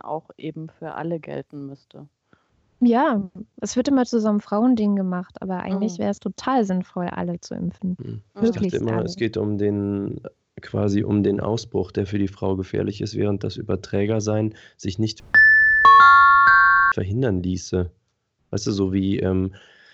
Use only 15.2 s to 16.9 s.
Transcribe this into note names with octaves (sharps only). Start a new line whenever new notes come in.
A6
C#6
F6
G6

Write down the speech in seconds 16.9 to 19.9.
verhindern ließe. Weißt du, so wie ähm,